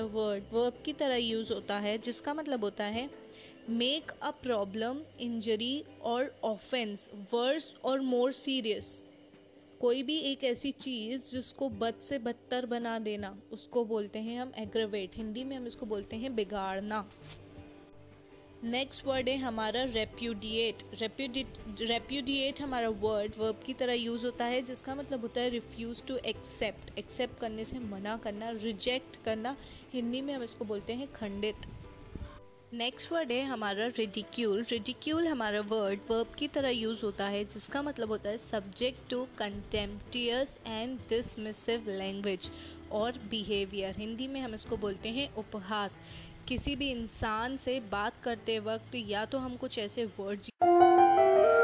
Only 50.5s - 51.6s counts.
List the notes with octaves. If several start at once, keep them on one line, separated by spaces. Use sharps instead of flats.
F4 F5
F#5
G5
G4 E5
D#5
A#4